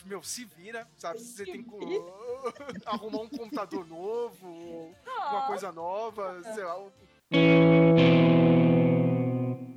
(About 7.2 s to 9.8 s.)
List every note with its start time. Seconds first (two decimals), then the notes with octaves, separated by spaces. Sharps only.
7.34 E3 C#4
7.97 B2 B3 C4